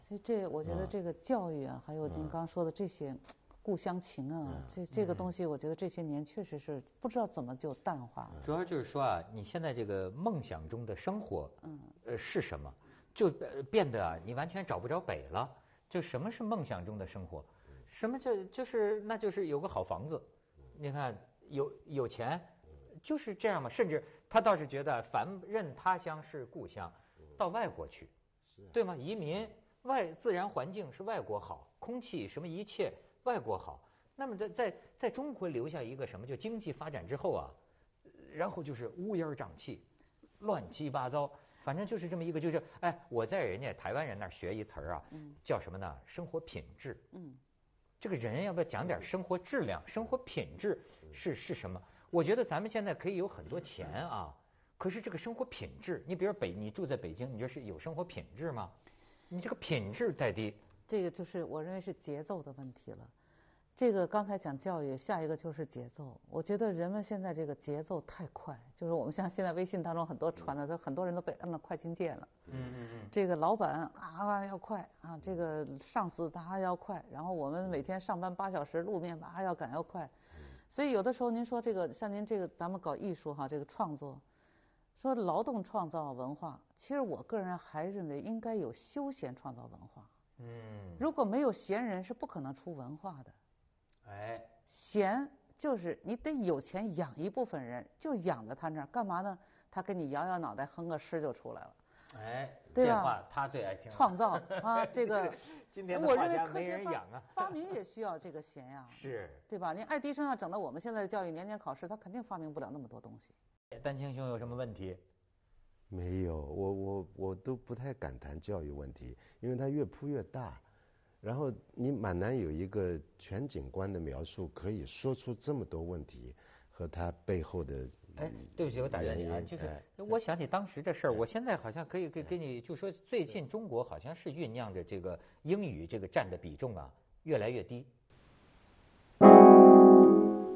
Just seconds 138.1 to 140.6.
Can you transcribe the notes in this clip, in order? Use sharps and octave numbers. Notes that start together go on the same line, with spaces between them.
G3 G#3 C4 E4 F#4 G#4